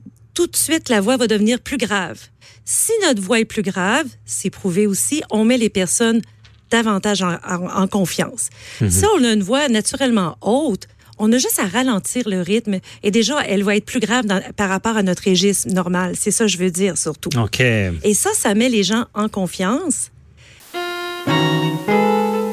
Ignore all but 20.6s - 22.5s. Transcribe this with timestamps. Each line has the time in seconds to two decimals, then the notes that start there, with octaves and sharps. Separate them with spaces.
20.74 F4
21.27 D#3 E3 C#4 F#4 A#5
21.88 G#3 G#4 A4 B4